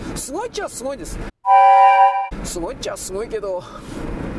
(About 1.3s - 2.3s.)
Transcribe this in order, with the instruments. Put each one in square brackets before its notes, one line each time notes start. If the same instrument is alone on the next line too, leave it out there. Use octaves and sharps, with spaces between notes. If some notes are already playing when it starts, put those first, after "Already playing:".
[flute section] C#5 G5 A#5 B5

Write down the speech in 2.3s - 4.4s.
すごいっちゃすごいけど、